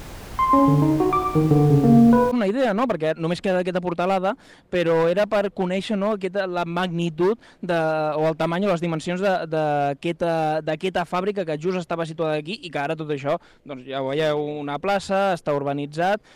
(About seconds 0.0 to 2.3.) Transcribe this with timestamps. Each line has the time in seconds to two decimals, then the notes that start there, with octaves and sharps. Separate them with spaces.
0.39 C6
0.53 C#4
0.68 D3
0.82 D#4
1.00 F#4
1.13 D6
1.35 D#3
1.51 D3
1.70 C#3
1.84 A#3
2.13 B4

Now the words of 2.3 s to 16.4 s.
una idea, no? perquè només queda aquesta portalada, però era per conèixer no? aquesta, la magnitud de, o el tamany o les dimensions d'aquesta fàbrica que just estava situada aquí i que ara tot això, doncs ja veieu, una plaça, està urbanitzat.